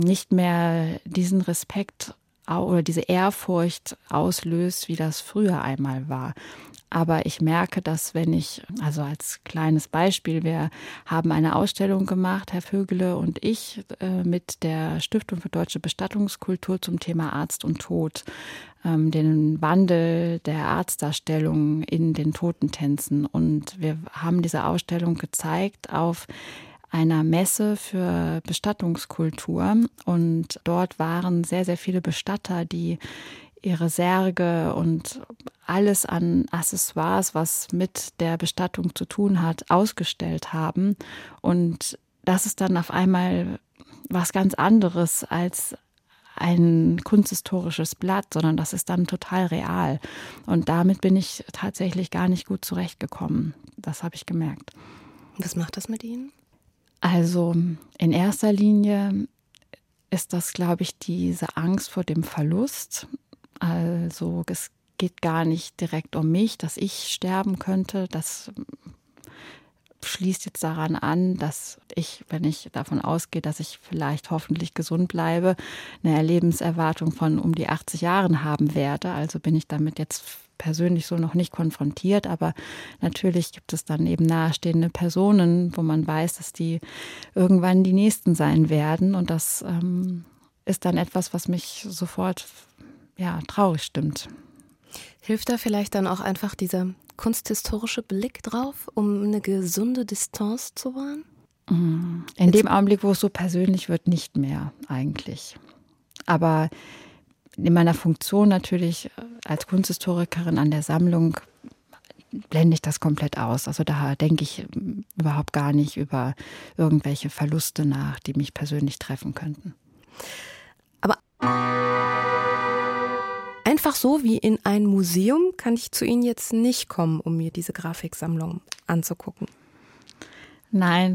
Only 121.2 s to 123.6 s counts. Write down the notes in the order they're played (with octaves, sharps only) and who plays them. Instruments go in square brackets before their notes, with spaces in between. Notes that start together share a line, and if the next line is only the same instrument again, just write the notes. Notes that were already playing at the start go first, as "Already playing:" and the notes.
[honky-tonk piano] B2 C#6 [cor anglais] D#4 [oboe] G4 [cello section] B4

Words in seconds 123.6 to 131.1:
einfach so wie in ein Museum kann ich zu Ihnen jetzt nicht kommen, um mir diese Grafiksammlung anzugucken. Nein,